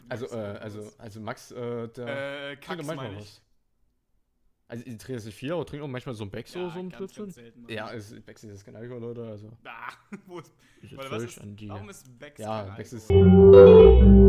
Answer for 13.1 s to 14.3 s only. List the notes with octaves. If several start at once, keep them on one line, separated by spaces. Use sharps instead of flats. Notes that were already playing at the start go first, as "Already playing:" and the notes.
Already playing: F#2 G4
F#3
F#2
B4
F#3
A4
B1 G4
A2 G3